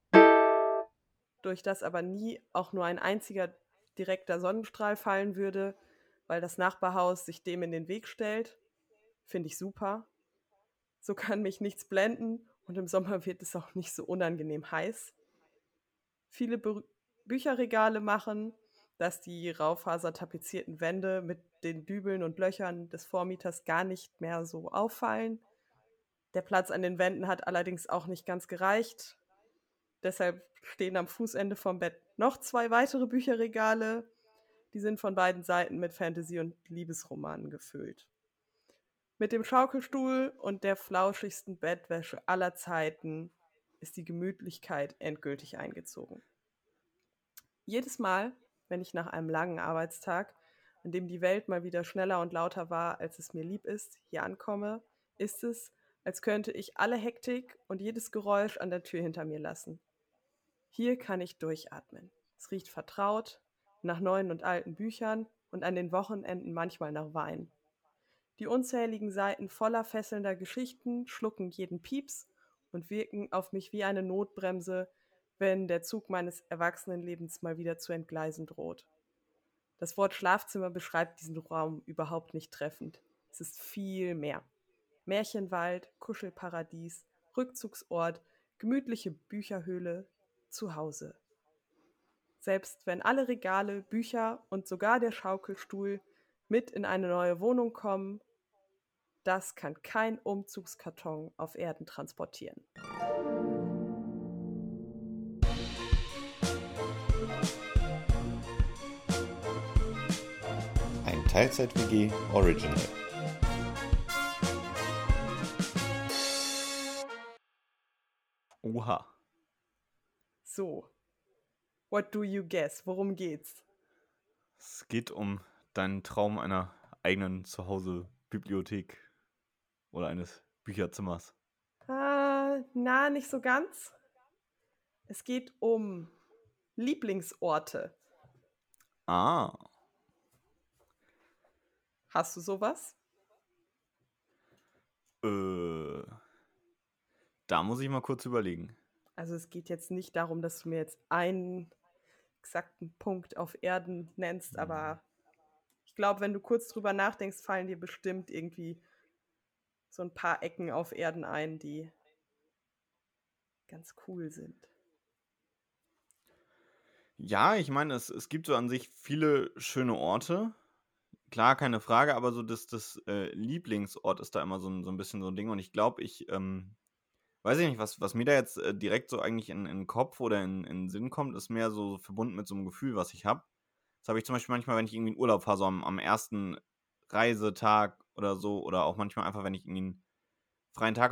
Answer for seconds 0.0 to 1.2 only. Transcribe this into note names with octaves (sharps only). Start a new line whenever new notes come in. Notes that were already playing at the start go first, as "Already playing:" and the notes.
E4 G4 A4 D#5